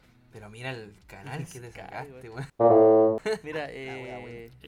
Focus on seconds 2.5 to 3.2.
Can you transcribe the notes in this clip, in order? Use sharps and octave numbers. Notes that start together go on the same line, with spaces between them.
A#2
A2